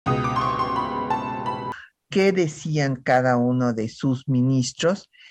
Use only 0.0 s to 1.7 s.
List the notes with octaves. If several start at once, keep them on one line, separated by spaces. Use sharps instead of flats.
C#2 B2 G#3 D#6
D6
C6
C#6
C6
B5
A5
B5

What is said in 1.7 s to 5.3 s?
qué decían cada uno de sus ministros